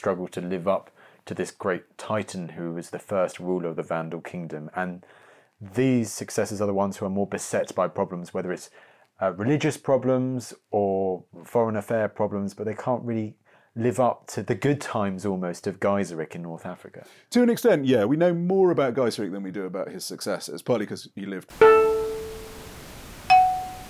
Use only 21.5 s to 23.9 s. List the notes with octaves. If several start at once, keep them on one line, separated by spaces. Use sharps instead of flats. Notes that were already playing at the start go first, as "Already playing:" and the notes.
A4
F#5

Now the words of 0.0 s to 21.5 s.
struggle to live up to this great titan who was the first ruler of the Vandal kingdom? And these successors are the ones who are more beset by problems, whether it's uh, religious problems or foreign affair problems, but they can't really live up to the good times almost of Gaiseric in North Africa? To an extent, yeah. We know more about Gaiseric than we do about his successors, partly because he lived